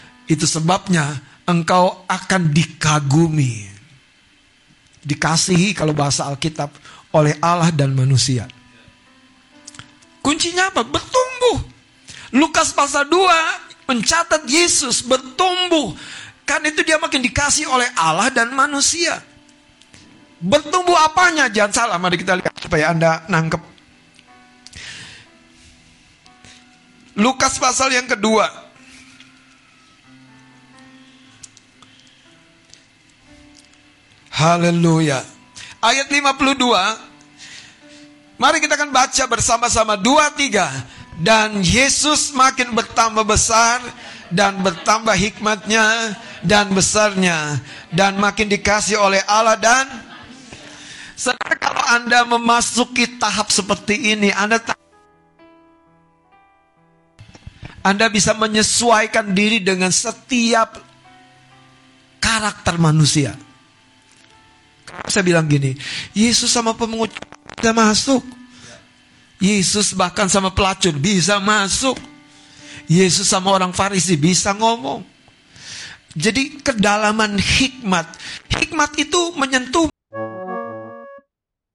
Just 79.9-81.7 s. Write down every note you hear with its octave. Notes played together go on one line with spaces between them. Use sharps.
A2 C#5
F#3
A#3 C#5
A2
A#3